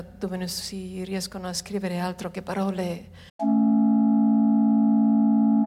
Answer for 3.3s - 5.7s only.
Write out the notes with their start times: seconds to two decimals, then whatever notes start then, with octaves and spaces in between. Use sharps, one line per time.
3.41 A3 C#4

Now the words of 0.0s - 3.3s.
dove non si riescono a scrivere altro che parole